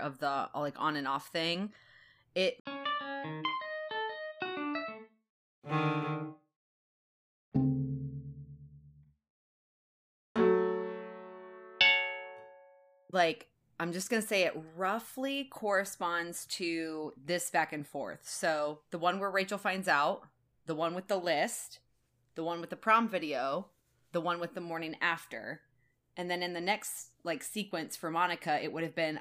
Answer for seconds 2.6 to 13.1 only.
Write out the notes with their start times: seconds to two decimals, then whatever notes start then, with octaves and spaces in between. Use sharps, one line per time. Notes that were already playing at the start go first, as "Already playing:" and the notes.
2.67 C#4
2.85 D5
3.01 C#4
3.24 D#3
3.45 C6
3.61 D#5
3.91 A4
4.09 D#5
4.42 F#4
4.57 D4
4.75 E5
4.88 A3
5.65 D3 D#3
7.54 D2 C#3 A3 C4
10.36 F#3 A3
11.81 C#5 F#5 A5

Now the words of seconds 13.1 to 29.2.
like I'm just gonna say it roughly corresponds to this back and forth. So the one where Rachel finds out, the one with the list, the one with the prom video, the one with the morning after. And then in the next like sequence for Monica, it would have been